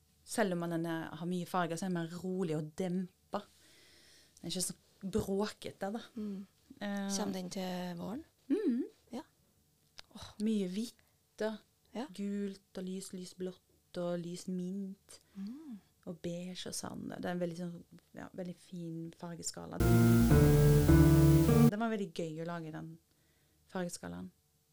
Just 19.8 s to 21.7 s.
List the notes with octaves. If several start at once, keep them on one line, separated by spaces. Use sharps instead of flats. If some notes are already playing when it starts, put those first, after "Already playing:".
Already playing: A#1 A#2 E3
E1 D2 D3
D2 D3 E3
D3 A#3